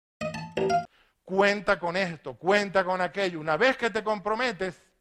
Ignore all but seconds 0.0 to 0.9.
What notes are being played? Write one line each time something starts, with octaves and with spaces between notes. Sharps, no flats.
D#5
A5
A1
F5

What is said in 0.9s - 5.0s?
Cuenta con esto, cuenta con aquello. Una vez que te comprometes,